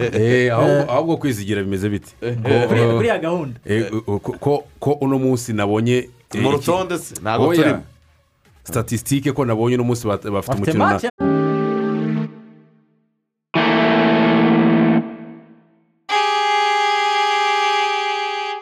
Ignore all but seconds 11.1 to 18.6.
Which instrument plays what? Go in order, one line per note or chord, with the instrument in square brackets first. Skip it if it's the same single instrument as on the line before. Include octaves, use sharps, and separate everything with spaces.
[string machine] D#3 A3 [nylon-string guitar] G#3 C#4 [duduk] G4
[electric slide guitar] E3 A3 A#3
[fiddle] G4 G#4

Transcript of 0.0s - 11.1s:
Eh, ahubwo- kwizigira bimeze bite? Ko- kuri kuri ya gahunda. eh, ko- uno munsi nabonye eh, mu rutonde se ntabwo turimo statisitike ko nabonye uno munsi bafite umukino